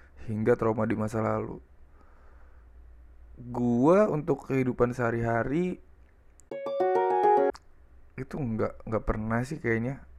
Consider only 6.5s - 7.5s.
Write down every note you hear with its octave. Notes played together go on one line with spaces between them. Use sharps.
C#5
D6
F#4
A#4
G#5
G#4
C#4